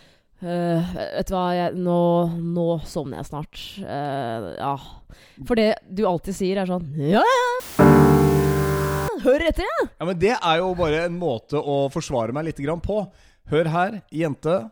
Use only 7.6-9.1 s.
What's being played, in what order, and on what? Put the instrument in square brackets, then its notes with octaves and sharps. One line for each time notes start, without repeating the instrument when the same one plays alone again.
[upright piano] D#2 D3 G3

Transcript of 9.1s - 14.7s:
hør etter, jeg! Ja, men Det er jo bare en måte å forsvare meg litt grann på. Hør her, jente,